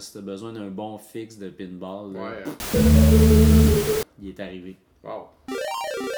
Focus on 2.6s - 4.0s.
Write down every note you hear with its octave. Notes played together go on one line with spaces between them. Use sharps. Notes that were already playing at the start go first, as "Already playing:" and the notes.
D#2 D#3 A3 B4
C#5
A4
A4
A4
G#4
A4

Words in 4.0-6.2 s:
il est arrivé. Wow.